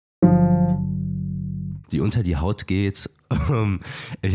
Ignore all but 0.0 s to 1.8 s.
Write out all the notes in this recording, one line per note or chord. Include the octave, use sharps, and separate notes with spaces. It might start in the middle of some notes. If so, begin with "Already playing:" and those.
G#1 G2 D3 F3 F#3